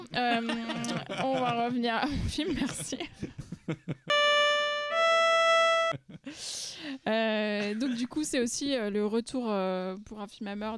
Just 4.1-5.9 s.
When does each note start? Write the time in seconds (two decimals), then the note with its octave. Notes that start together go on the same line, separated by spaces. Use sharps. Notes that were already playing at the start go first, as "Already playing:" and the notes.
Already playing: D5
4.93 E5